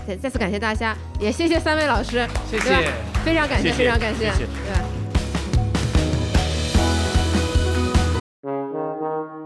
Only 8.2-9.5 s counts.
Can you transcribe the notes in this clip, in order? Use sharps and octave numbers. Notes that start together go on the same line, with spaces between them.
C#3
D#3
D#3